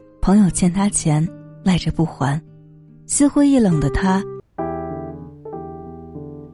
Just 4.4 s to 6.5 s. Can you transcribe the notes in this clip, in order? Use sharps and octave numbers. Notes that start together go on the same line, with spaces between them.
E2 E4 G4
D3
D3
A4
E2 E4 G4
E2
D3